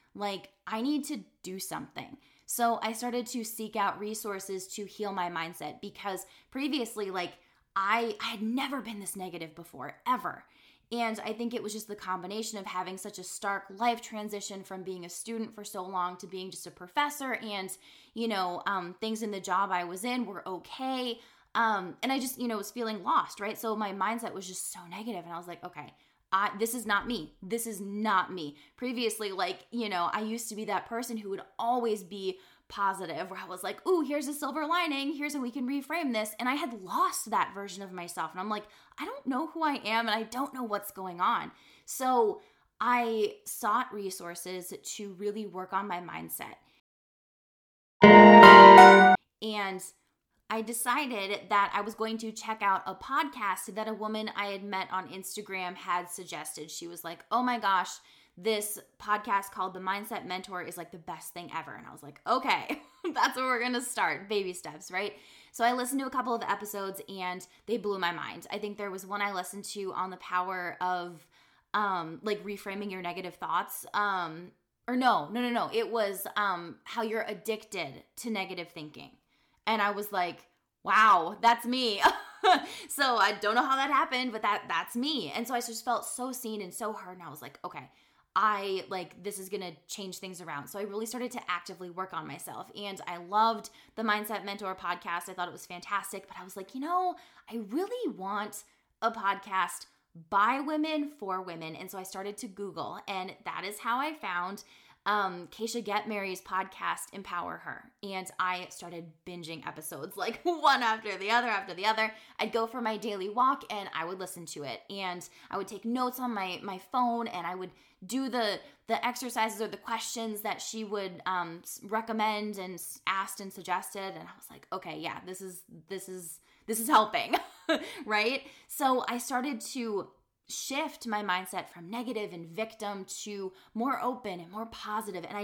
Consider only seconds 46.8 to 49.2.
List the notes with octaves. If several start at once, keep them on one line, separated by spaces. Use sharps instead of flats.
A#2 G#3 A3 A#5
G3 B5 C6 F6
F#5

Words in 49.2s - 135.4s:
And I decided that I was going to check out a podcast that a woman I had met on Instagram had suggested. She was like, oh my gosh, this podcast called The Mindset Mentor is like the best thing ever. And I was like, okay, that's where we're gonna start. Baby steps, right? So I listened to a couple of episodes and they blew my mind. I think there was one I listened to on the power of um like reframing your negative thoughts. Um or no, no, no, no. It was um how you're addicted to negative thinking. And I was like, wow, that's me. so I don't know how that happened, but that that's me. And so I just felt so seen and so heard and I was like, okay, I like this is gonna change things around. So I really started to actively work on myself. And I loved the Mindset Mentor podcast. I thought it was fantastic, but I was like, you know, I really want a podcast by women for women. And so I started to Google, and that is how I found um, Keisha Get Mary's podcast, Empower Her. And I started binging episodes like one after the other after the other. I'd go for my daily walk and I would listen to it. And I would take notes on my, my phone and I would do the, the exercises or the questions that she would um, recommend and asked and suggested. And I was like, okay, yeah, this is, this is, this is helping, right? So I started to shift my mindset from negative and victim to more open and more positive and I